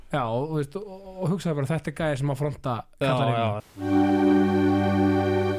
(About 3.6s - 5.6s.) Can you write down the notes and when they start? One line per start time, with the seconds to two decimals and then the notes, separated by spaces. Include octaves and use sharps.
3.74 G2 D4 F#4 G5